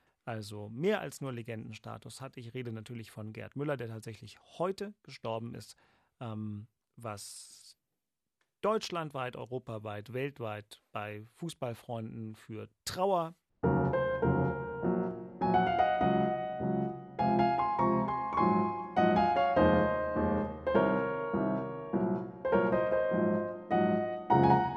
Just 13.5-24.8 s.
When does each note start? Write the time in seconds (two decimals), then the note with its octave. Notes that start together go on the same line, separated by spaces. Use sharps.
13.63 F1 D#2 C#3 F#3 A#4
13.93 C5
14.22 F1 D#2 C#3 F#3 A#4
14.82 A#1 A#2 F#3
15.41 A#1 A#2 F#3 G#5
15.54 F#5
15.67 F5
15.79 D#5 F#5
16.01 C#2 C#3 F#3 D#5 F#5
16.59 C#2 C#3 F#3
17.18 C#2 C3 F3 F5 G#5
17.39 F5 G#5
17.58 G#5 C6
17.78 C#2 C3 F3 A#5 C#6
18.08 G#5 C6
18.33 C#6
18.37 A#1 G#2 F#3 G#5 C6
18.96 A#1 G#2 F#3 D#5 F#5
19.16 F5 G#5
19.36 C#5 F5
19.56 F1 D#2 D#3 G#3 C5 D#5
20.15 F1 D#2 D#3 G#3
20.67 C5
20.74 C2 C3 D#3 A#4 C#5
21.34 C2 C3 D#3
21.93 C2 A#2 F#3
22.45 C5
22.52 C2 A#2 F#3 A#4 C#5
22.72 C5 D#5
22.91 C5 D#5
23.11 A#1 G#2 F#3
23.71 A#1 G#2 F#3 D#5 F#5
24.30 F#1 F2 C#3 F3 G#3 F#5 A#5
24.43 G#5
24.50 F#5 A#5